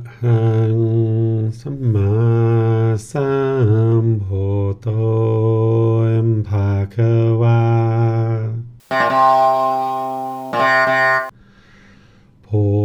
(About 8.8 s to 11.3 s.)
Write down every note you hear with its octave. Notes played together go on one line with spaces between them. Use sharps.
C3
A#2
C3
A#2
C3
C3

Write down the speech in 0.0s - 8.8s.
หังสัมมาสัมพุทโธภะคะวา